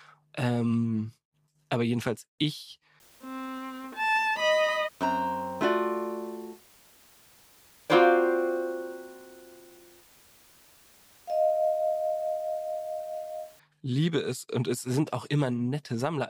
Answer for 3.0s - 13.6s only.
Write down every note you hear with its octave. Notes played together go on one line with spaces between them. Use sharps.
C4
A5
D#5 B5
F#2 C4 A#5
A3 F4 F#4 D5
A#3 C4 F4 F#4 C5 D5
D#5 F5